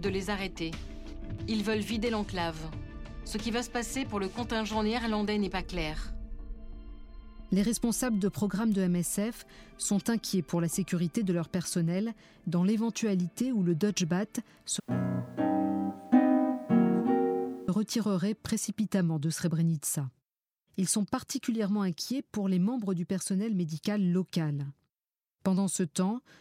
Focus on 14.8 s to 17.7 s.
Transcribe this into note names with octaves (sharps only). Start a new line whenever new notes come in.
F#2 B2
G2 G3 C#4 D#4
B3 C4 D4 D#4 C5 D#5
D#3 F#3 A#3 E4
C4 F#4 A#4